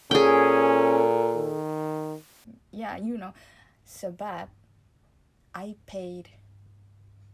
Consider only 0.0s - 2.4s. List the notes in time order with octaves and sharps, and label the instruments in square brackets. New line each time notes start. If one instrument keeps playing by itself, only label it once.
[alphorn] A#2 [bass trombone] C#4 [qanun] G#4 G5 [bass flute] A4
[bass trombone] D#3